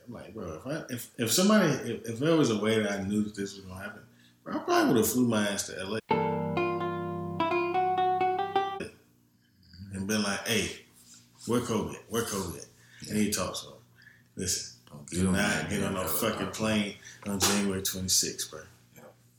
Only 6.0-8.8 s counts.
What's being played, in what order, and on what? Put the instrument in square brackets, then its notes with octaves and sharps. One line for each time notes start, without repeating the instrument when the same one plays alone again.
[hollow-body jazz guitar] G2 E3 G3 A#3 D4 A4
F4
F4
E4
F4
F#4
F#4
F#4
G4
G4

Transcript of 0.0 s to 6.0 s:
I'm like, bro, if I if, if somebody if, if there was a way that I knew that this was gonna happen, bro, I probably would have flew my ass to L.A.